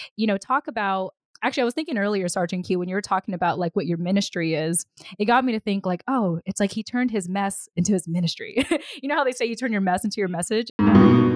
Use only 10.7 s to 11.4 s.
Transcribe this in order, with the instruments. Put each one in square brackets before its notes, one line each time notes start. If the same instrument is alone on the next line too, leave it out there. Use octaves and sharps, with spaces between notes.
[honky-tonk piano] G#2
G2
B2